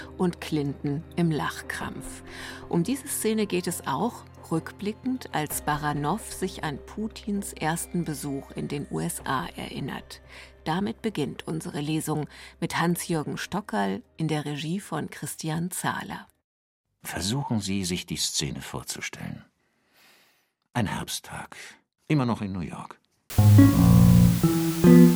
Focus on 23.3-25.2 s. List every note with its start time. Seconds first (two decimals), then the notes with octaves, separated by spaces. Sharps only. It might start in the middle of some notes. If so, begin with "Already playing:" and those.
23.38 G#2
23.58 A1 C#4
23.74 F1 A#1
24.43 E3
24.84 F3 B3